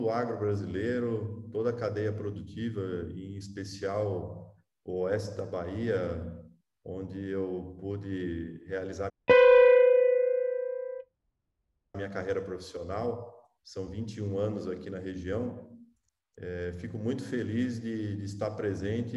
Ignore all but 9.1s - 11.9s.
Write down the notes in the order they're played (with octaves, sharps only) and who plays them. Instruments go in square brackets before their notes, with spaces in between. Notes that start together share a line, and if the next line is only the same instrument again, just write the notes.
[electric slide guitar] B4 C5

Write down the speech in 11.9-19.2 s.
minha carreira profissional. São 21 anos aqui na região. É, fico muito feliz de, de estar presente